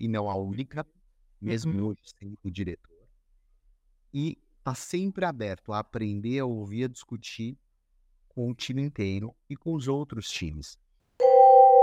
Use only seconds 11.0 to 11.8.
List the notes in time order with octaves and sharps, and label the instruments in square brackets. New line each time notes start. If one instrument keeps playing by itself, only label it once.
[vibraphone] B4 C5 G5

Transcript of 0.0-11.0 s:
e não a única, mesmo uhum. hoje sendo o diretor e está sempre aberto a aprender, a ouvir, a discutir com o time inteiro e com os outros times.